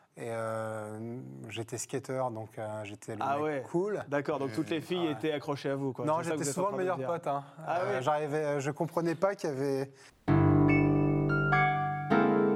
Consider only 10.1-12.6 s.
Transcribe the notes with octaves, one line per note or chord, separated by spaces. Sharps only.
G1 E4
D5 C#7 E7
F6
F#5 D6 G#6 C7 C#7
G#3 A#3 C4 E4 A4 A#4